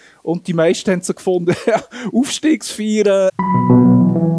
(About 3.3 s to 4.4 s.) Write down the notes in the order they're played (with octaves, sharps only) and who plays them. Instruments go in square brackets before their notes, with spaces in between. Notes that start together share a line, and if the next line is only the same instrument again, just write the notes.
[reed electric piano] F#3 B5
B2
B2
F#3
E3
E3